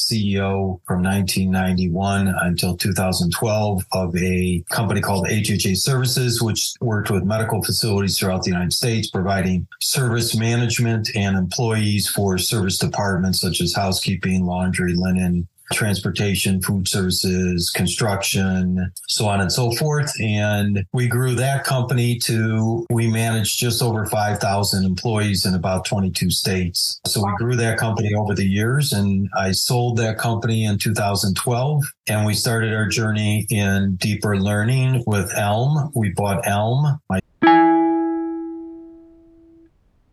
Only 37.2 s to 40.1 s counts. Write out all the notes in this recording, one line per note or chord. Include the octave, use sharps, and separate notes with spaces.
E4 G#5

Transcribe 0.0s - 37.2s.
CEO from 1991 until 2012 of a company company called HHA Services, which worked with medical facilities throughout the United States, providing service management and employees for service departments such as housekeeping, laundry, linen, transportation, food services, construction, so on and so forth. And we grew that company to, we managed just over 5,000 employees in about 22 states. So we grew that company over the years and I sold that company in 2012 and we started our journey in deeper learning with Elm. We bought Elm, my